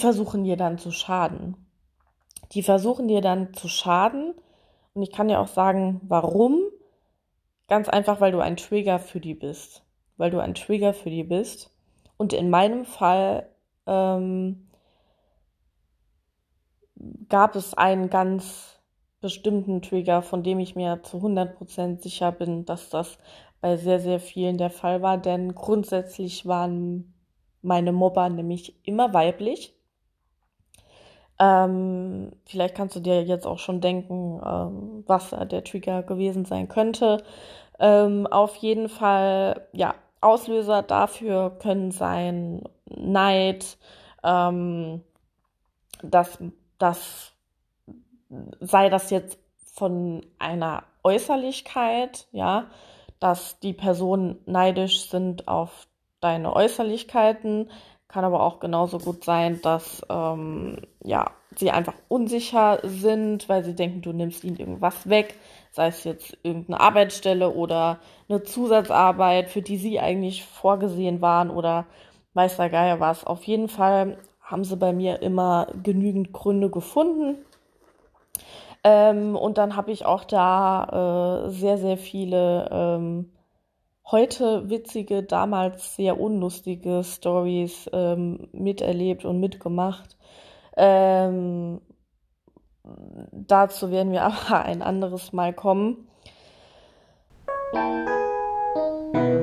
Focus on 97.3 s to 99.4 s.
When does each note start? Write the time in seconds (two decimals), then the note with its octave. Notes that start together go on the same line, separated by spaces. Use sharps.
97.48 C#5
97.73 A#3 E4 G5 A5
98.07 G#4 B4 G#5
98.75 D#4
99.14 B2 D#3 B3 E4 B4